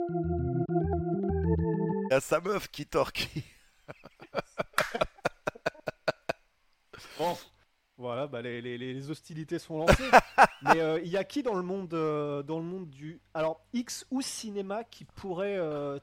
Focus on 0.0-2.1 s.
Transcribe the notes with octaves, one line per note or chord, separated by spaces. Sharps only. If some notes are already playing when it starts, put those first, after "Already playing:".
Already playing: F4
E3
E2
C3
E3
E3 F4
E2 G4
F4
E3
G3
F4
E2 G4
E3 A4
E3 A4
G3
G3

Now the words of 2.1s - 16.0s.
à sa meuf qui tord qui. Bon. Voilà, bah, les, les- les- hostilités sont lancées. Mais euh, il y a qui dans le monde, euh, dans le monde du. Alors, X ou cinéma qui pourrait euh,